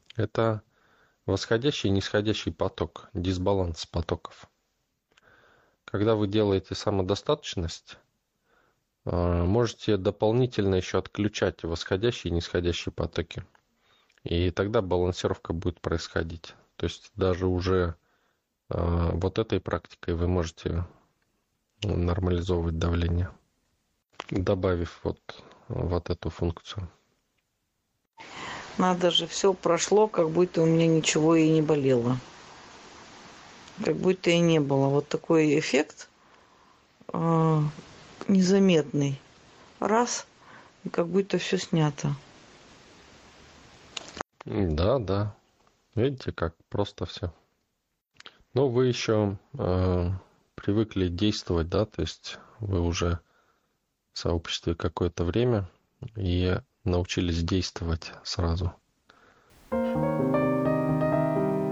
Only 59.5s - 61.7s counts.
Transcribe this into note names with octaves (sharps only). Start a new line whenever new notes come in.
A#3 C5
D#3
C#5
C3
D5
C3
D#3 D#5
D#3
D#5
D#3 E5
G3